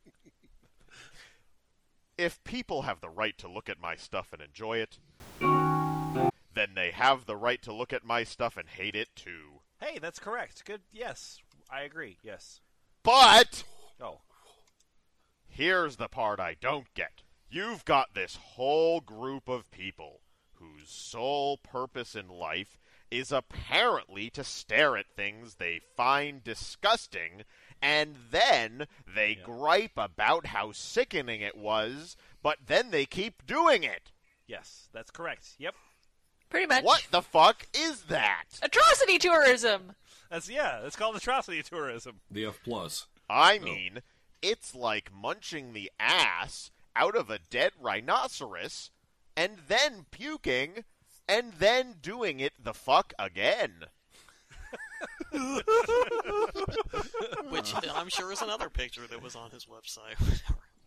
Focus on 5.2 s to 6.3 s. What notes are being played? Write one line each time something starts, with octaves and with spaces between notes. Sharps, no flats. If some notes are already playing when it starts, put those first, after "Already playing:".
D#3 C#4 F#4 A#4
C3 F3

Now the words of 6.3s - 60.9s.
then they have the right to look at my stuff and hate it too. Hey, that's correct. Good. Yes, I agree. Yes. But Oh. here's the part I don't get. You've got this whole group of people whose sole purpose in life is apparently to stare at things they find disgusting, and then they gripe about how sickening it was, but then they keep doing it. Yes, that's correct. Yep. Pretty much. What the fuck is that? Atrocity tourism. That's yeah. It's called atrocity tourism. The F plus. I oh. mean, it's like munching the ass out of a dead rhinoceros and then puking and then doing it the fuck again. Which uh, I'm sure is another picture that was on his website.